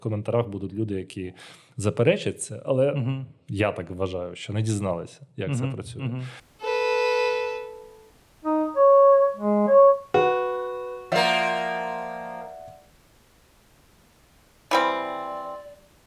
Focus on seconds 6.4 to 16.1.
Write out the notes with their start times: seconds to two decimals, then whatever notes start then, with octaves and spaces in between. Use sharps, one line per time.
6.61 A4 B4
8.45 D#4
8.76 C#5
9.37 G#3
9.67 C#5
10.14 F#4 B4
11.12 F3 A#3 D5 E5 F#5
14.71 E3 G3 C4 D5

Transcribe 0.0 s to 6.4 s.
коментарях будуть люди, які заперечать це, але я так вважаю, що не дізналися, як це працює.